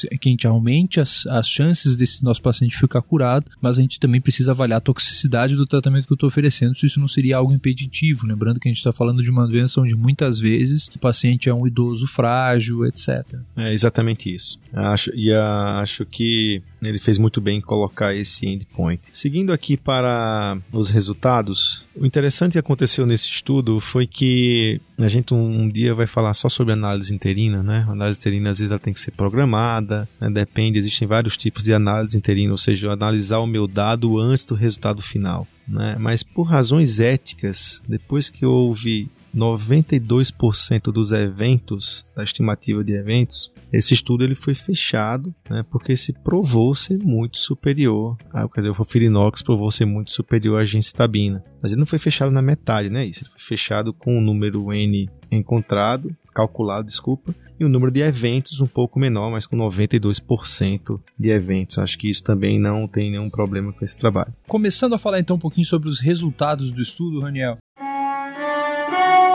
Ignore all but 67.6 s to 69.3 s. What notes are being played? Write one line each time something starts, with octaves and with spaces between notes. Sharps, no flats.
C#4
D4
F#4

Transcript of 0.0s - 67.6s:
que a gente aumente as, as chances desse nosso paciente ficar curado, mas a gente também precisa avaliar a toxicidade do tratamento que eu estou oferecendo, se isso não seria algo impeditivo. Lembrando que a gente está falando de uma doença onde muitas vezes o paciente é um idoso frágil, etc. É exatamente isso. Acho, e a, acho que Ele fez muito bem em colocar esse endpoint. Seguindo aqui para os resultados, o interessante que aconteceu nesse estudo foi que a gente um, dia vai falar só sobre análise interina, né? A análise interina às vezes ela tem que ser programada, né? depende, existem vários tipos de análise interina, ou seja, analisar o meu dado antes do resultado final. Né? Mas por razões éticas, depois que houve 92% dos eventos, da estimativa de eventos, esse estudo ele foi fechado, né, porque se provou ser muito superior, a, quer dizer, o Fofirinox provou ser muito superior à gencitabina. Mas ele não foi fechado na metade, né, isso, ele foi fechado com o número N encontrado, calculado, desculpa, e o número de eventos um pouco menor, mas com 92% de eventos. Acho que isso também não tem nenhum problema com esse trabalho. Começando a falar então um pouquinho sobre os resultados do estudo, Raniel.